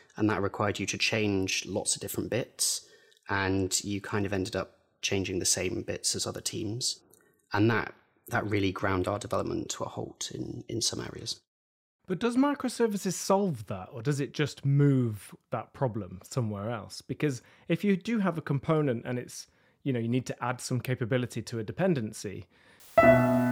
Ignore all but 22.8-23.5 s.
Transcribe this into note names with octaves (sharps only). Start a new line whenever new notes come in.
E5
B2